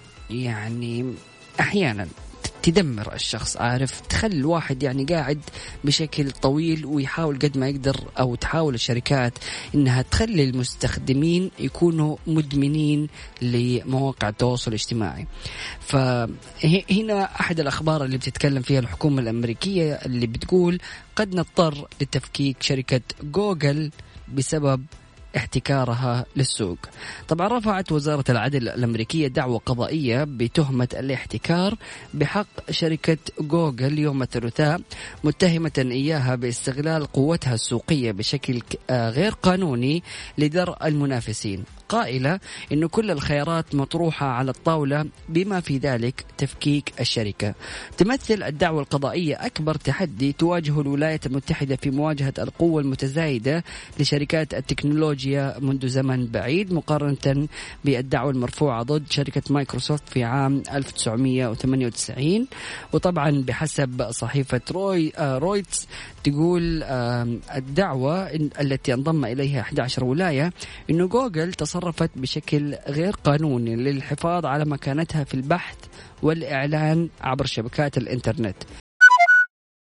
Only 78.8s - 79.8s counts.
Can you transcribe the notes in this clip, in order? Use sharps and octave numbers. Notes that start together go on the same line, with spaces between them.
F#6
B5
F5
F#6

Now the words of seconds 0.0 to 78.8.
يعني أحيانا تدمر الشخص عارف؟ تخلي الواحد يعني قاعد بشكل طويل ويحاول قد ما يقدر أو تحاول الشركات إنها تخلي المستخدمين يكونوا مدمنين لمواقع التواصل الاجتماعي. فهنا أحد الأخبار اللي بتتكلم فيها الحكومة الأمريكية اللي بتقول قد نضطر لتفكيك شركة جوجل بسبب احتكارها للسوق. طبعا رفعت وزارة العدل الأمريكية دعوة قضائية بتهمة الاحتكار بحق شركة جوجل يوم الثلاثاء متهمة إياها باستغلال قوتها السوقية بشكل آه، غير قانوني لدرء المنافسين. قائلة أن كل الخيارات مطروحة على الطاولة بما في ذلك تفكيك الشركة. تمثل الدعوة القضائية أكبر تحدي تواجه الولايات المتحدة في مواجهة القوة المتزايدة لشركات التكنولوجيا منذ زمن بعيد مقارنة بالدعوة المرفوعة ضد شركة مايكروسوفت في عام 1998 وطبعا بحسب صحيفة روي آه، رويترز تقول الدعوة التي انضم إليها 11 ولاية أنه جوجل تصرفت بشكل غير قانوني للحفاظ على مكانتها في البحث والإعلان عبر شبكات الإنترنت